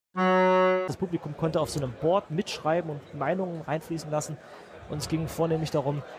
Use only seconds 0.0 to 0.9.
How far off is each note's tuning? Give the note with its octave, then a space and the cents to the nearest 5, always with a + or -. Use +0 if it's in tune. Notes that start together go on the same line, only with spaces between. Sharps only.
F#3 +0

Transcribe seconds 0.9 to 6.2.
Das Publikum konnte auf so einem Board mitschreiben und Meinungen reinfließen lassen. Und es ging vornehmlich darum,